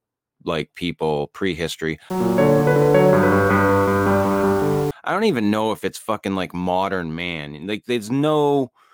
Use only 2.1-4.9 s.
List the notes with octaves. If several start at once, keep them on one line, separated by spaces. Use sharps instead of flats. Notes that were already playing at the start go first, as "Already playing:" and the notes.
Already playing: F#3
A#2
D3 C#5
D3
B4
D3
F#3 C#5
G2
B4
G2
G2 B4
G2
G2
G3
G2
G3
D3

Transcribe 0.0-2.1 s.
like people prehistory.